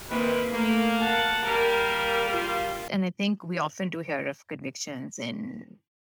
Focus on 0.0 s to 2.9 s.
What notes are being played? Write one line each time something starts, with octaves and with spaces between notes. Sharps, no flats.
C3 D#3 E3 A#3 B4
A3 A#3
F#5 A5
G3 A#3 G4 A#4
F4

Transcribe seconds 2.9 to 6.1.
And I think we often do hear of convictions in